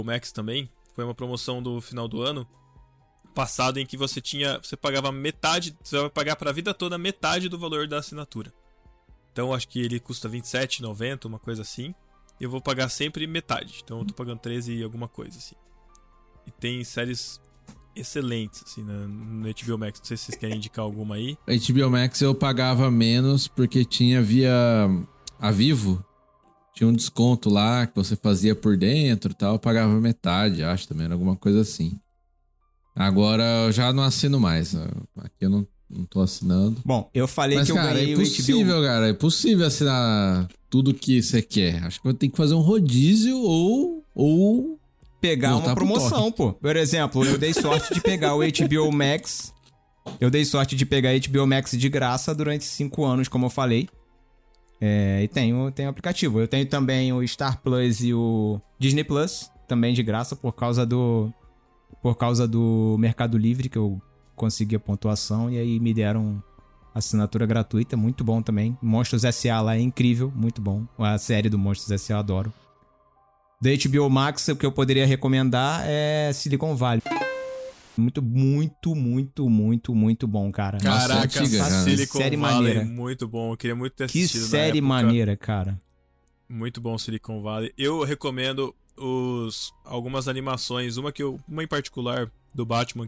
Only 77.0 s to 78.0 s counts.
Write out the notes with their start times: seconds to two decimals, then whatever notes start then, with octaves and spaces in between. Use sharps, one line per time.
77.06 F5
77.11 E4
77.16 G#5
77.21 C5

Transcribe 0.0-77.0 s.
Max também. Foi uma promoção do final do ano passado em que você tinha, você pagava metade, você vai pagar para a vida toda metade do valor da assinatura. Então acho que ele custa 27,90, uma coisa assim. E eu vou pagar sempre metade. Então eu tô pagando 13 e alguma coisa assim. E tem séries excelentes, assim, no, no HBO Max. Não sei se vocês querem indicar alguma aí. HBO Max eu pagava menos porque tinha via a Vivo. Tinha um desconto lá que você fazia por dentro e tal. Eu pagava metade, acho também, alguma coisa assim. Agora eu já não assino mais. Aqui eu não, não tô assinando. Bom, eu falei Mas, que cara, eu ganhei é possível, cara. É possível assinar tudo que você quer. Acho que eu tenho que fazer um rodízio ou. ou pegar uma promoção, pô. Por exemplo, eu dei sorte de pegar o HBO Max. Eu dei sorte de pegar HBO Max de graça durante cinco anos, como eu falei. É, e tenho, tenho aplicativo. Eu tenho também o Star Plus e o Disney Plus, também de graça, por causa do. Por causa do Mercado Livre, que eu consegui a pontuação, e aí me deram assinatura gratuita, muito bom também. Monstros S.A. lá é incrível, muito bom. A série do Monstros S.A. eu adoro. Da HBO Max, o que eu poderia recomendar é Silicon Valley.